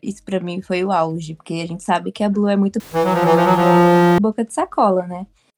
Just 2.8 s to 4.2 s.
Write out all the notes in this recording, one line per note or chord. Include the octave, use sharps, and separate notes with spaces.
E3
F#3
F3
E3
F3
F#3
F3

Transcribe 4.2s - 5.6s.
boca de sacola, né?